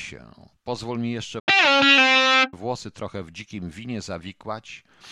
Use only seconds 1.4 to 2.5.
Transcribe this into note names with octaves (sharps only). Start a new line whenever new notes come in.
G4
C#4
C#4
C4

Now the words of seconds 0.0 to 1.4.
się. Pozwól mi jeszcze